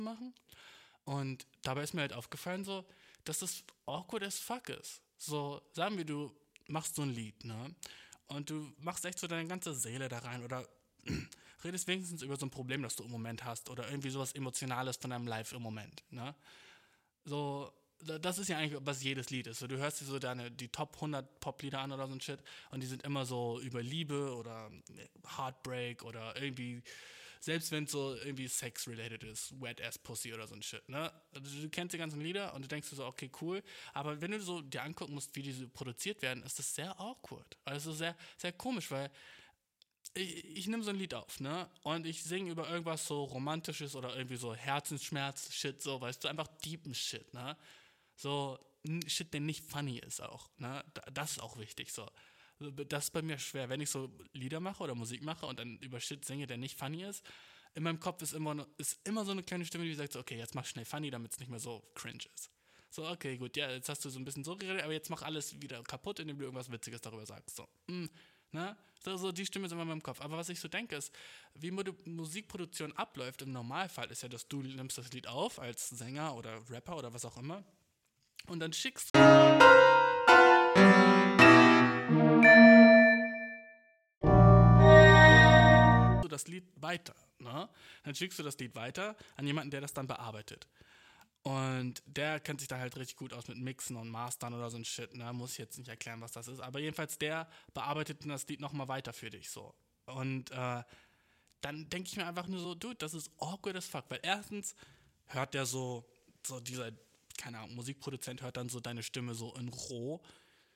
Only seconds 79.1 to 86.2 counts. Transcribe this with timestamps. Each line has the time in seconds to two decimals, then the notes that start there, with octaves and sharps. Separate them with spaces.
79.14 C#3 D#4
79.60 B4 C5 A#5 F6
80.28 F4 B4 F#5 A5 F6
80.75 F#3 G3 B3
81.39 B2 E4 G4 A#6 E7
82.08 D#3 A#3
82.43 E5 A6 D7
84.24 A#1 D#3 G3 F#4 D5
84.80 D#4 G4 A#6
85.31 A#3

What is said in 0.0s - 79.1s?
machen. Und dabei ist mir halt aufgefallen, so, dass das awkward as fuck ist. So, sagen wir, du machst so ein Lied, ne? Und du machst echt so deine ganze Seele da rein oder redest wenigstens über so ein Problem, das du im Moment hast oder irgendwie sowas Emotionales von deinem Live im Moment, ne? So, das ist ja eigentlich, was jedes Lied ist. So, du hörst dir so deine, die Top 100 Pop-Lieder an oder so ein Shit und die sind immer so über Liebe oder Heartbreak oder irgendwie, selbst wenn es so irgendwie Sex-related ist, Wet-Ass Pussy oder so ein Shit, ne? Also, du kennst die ganzen Lieder und du denkst so, okay, cool, aber wenn du so dir angucken musst, wie die produziert werden, ist das sehr awkward. Also sehr, sehr komisch, weil ich, ich nehme so ein Lied auf, ne? Und ich singe über irgendwas so Romantisches oder irgendwie so Herzensschmerz-Shit, so, weißt du, einfach deepen Shit, ne? So Shit, der nicht funny ist auch. Ne? Das ist auch wichtig. So. Das ist bei mir schwer. Wenn ich so Lieder mache oder Musik mache und dann über Shit singe, der nicht funny ist, in meinem Kopf ist immer, ist immer so eine kleine Stimme, die sagt so, okay, jetzt mach schnell funny, damit es nicht mehr so cringe ist. So, okay, gut, ja, jetzt hast du so ein bisschen so geredet, aber jetzt mach alles wieder kaputt, indem du irgendwas Witziges darüber sagst. So, mm, ne? So, so, die Stimme ist immer in meinem Kopf. Aber was ich so denke, ist, wie Musikproduktion abläuft im Normalfall, ist ja, dass du nimmst das Lied auf als Sänger oder Rapper oder was auch immer und dann schickst